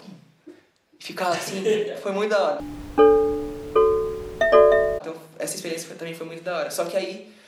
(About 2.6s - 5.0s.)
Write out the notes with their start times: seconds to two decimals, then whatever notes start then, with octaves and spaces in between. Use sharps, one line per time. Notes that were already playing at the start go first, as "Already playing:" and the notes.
Already playing: D4
2.98 D4 A4 C#5
3.76 F#4 A4 C#5
4.41 E5
4.52 F#4 A4 C#5 D5
4.72 E5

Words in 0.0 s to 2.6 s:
pum. Ficar assim, foi muito da hora.